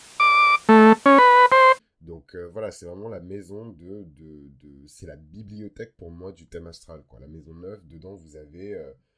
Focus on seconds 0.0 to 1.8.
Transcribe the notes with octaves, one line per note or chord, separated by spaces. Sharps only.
D6
A3
C#4
B4
C5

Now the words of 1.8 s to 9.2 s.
Donc euh, voilà, c'est vraiment la maison de... c'est la bibliothèque pour moi du thème astral. La maison neuve, dedans, vous avez